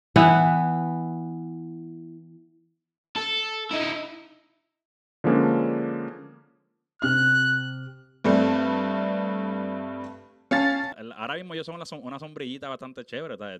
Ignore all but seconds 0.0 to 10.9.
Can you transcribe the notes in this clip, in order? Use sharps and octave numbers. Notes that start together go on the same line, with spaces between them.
E3 B3 E4
A4
D#4 E4
D3 F3 G#3 A#3 C#4 D4
C3 F6 F#6
G2 G3 A3 C4
C#4 F5 A5 A6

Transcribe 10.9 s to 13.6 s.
ahora mismo ellos son una sombrillita bastante chévere.